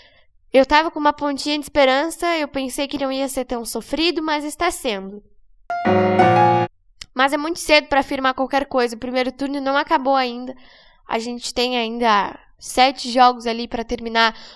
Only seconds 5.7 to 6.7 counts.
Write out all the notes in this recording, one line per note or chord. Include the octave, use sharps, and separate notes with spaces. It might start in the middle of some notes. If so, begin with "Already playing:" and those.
Already playing: F5
G#2 F#3
A#2 F3 F#5
G#5